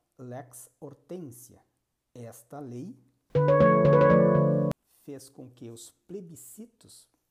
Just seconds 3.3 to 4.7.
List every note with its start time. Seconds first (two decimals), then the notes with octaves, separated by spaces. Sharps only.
3.35 D3 B4
3.48 C#5
3.60 F3 A3 C#5
3.85 D3 C#5
3.93 B4
4.01 C#5
4.10 F3 A3 D5
4.35 D3